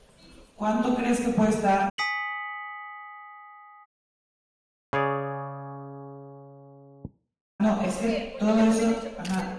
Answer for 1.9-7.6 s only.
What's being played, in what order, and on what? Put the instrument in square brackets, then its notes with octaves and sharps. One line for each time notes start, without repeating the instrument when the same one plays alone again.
[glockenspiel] G#5 D#6 B6 C#7 F#7
[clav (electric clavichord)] C#3 G#4 C#5 D5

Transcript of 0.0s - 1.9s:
¿Cuánto crees que cuesta?